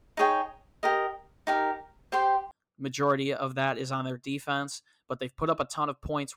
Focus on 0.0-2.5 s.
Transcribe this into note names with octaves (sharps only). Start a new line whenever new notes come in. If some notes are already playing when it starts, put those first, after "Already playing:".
D#4 G#4 C#5 G5
G4 A#4 D#5
D#4 G4 A#4
G4 C5 G5 C6